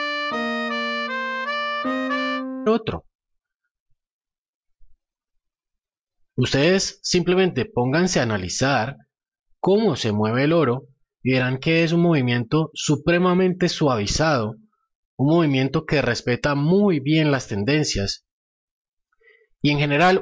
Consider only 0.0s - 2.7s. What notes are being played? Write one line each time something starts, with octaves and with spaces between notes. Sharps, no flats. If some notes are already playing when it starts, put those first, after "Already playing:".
Already playing: D4 D5
A#3 D#5
D5
C5
D5
C4 D#5
D5